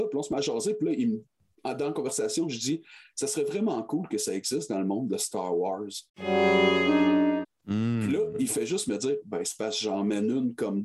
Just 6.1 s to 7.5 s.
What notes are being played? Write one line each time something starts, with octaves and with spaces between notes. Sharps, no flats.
F#2 F#3 G3 G#4
D4 D#4